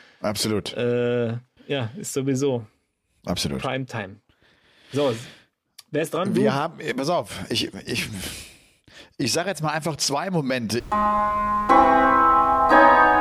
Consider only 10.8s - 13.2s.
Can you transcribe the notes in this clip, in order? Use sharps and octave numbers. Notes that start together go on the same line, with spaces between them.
G#3
E3 C4 B4 C#6
B3 D#4 C#5 G#5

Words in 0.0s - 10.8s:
Absolut. Äh, ja, ist sowieso. Absolut. Primetime. So, wer ist dran? Du? Wir haben, pass auf, ich, ich, ich sage jetzt mal einfach zwei Momente.